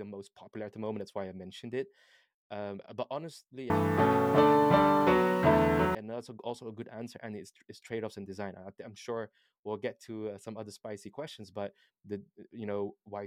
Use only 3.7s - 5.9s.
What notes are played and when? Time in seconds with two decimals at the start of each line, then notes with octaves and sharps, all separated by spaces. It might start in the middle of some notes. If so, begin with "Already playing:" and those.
Already playing: G2 E3 A3
3.97 B2 A3 C#4
4.34 D3 A3 D4 A4 D5
4.70 D3 G3 D4 A4 D5
5.07 F#3 B3 F#4
5.43 E2 D3 A3 E4
5.79 F#3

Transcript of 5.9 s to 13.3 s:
and that's also a good answer, and it's, it's trade offs and design. I, am sure we'll get to uh, some other spicy questions, but the you know why